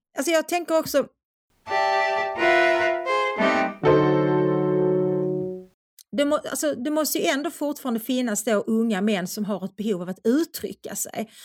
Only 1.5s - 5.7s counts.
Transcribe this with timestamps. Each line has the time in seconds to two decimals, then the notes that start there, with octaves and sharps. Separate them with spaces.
1.68 G4 D5 E5 A5
2.37 F4 A#4 B4 E5 F#5
3.06 G#4 C5
3.37 G3 A3 B3 C4 D#4 G4
3.83 D3 F#3 D#4 F#4 A4 C5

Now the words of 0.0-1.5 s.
alltså jag tänker också,